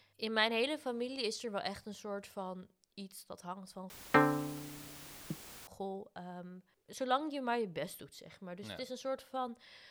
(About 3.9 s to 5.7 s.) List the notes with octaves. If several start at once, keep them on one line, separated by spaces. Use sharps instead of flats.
D3 C4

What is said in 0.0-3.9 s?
In mijn hele familie is er wel echt een soort van iets dat hangt van...